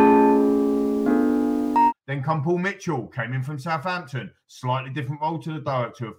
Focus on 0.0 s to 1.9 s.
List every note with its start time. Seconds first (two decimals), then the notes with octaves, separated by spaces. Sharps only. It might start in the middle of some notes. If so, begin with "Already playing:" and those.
Already playing: A3 C#4 F4 G#4 A5
1.06 B3 D4 F4 A4
1.76 A#5